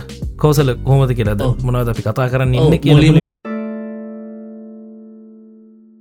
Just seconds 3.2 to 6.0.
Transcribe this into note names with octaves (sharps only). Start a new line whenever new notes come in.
A3 E4 F4 A4 D5 E5